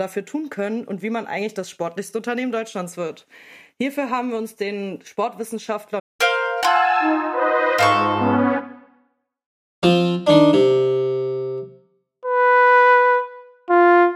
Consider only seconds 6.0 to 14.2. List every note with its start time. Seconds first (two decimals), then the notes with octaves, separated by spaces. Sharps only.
6.20 A#4 C5 F5
6.63 F4 F#5 G#5 A5 E6
7.00 D#4
7.32 B4 C5 D#5
7.78 G#2 F4 A4 C#6
8.19 B3 C#4
9.83 F3 C4 F4
10.27 D#3 D4
10.53 C3
12.25 B4
13.70 F4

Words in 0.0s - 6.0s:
dafür tun können und wie man eigentlich das sportlichste Unternehmen Deutschlands wird. Hierfür haben wir uns den Sportwissenschaftler